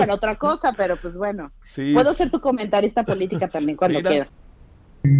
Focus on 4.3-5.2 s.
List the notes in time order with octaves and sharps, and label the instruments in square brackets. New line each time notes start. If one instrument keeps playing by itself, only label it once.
[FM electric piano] C#3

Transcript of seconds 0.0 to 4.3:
para otra cosa, pero pues bueno. Puedo ser tu comentarista política también cuando quieras.